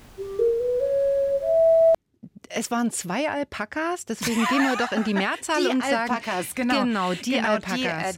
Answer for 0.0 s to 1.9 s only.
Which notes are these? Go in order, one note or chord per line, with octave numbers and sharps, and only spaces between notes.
G4
A#4
B4
C#5
E5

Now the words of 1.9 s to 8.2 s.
Es waren zwei Alpakas, deswegen gehen wir doch in die Mehrzahl die und sagen. Alpakas, genau. Genau, die genau, Alpakas.